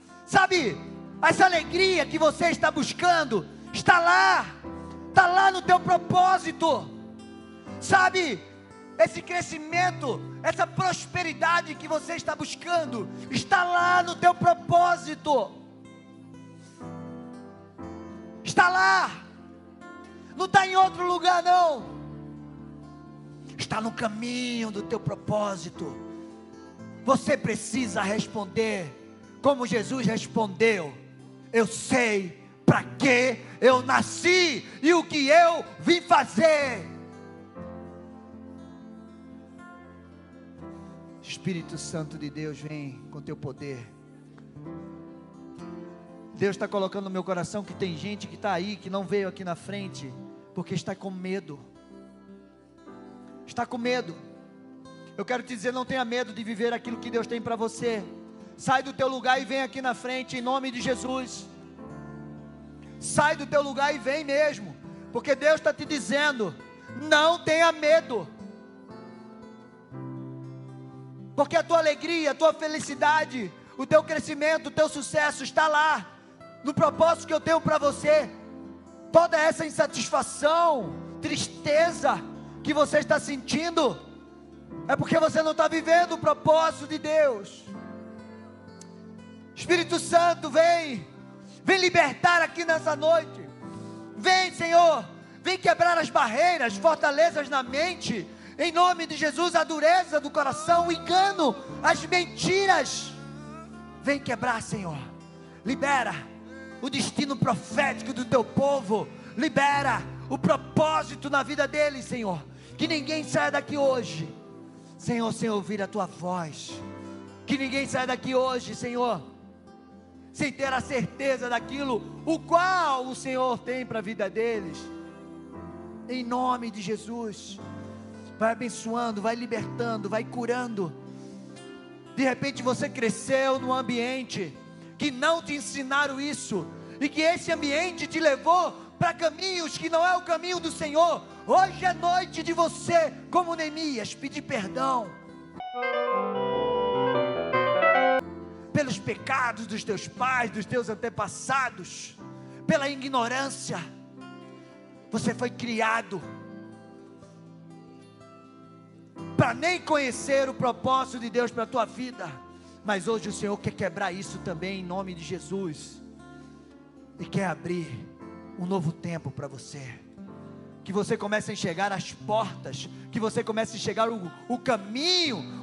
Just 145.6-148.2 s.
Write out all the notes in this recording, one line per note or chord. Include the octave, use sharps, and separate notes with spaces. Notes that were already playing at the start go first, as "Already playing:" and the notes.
Already playing: F#5
B3
C5
B3 D5
C5
G3
A4
C3 B4
D2
G3
C3
C5
B2 D5
E2
B2 C5
D5
F#3
E5
C4 F#5